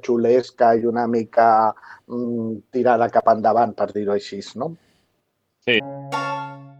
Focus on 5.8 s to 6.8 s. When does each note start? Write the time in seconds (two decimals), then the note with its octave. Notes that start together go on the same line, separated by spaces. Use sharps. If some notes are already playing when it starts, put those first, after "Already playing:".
Already playing: C#3
6.12 C#5 F5 A5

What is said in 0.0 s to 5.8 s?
xulesca i una mica mm, tirada cap endavant, per dir-ho així, no? Sí,